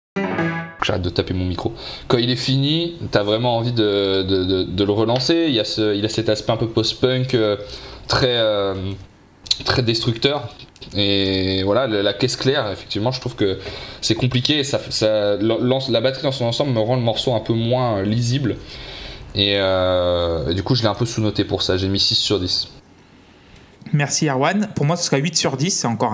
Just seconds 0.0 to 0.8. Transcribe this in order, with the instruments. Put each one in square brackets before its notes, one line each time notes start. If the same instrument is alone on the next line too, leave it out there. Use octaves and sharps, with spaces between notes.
[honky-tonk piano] G3
F#2
A2
E3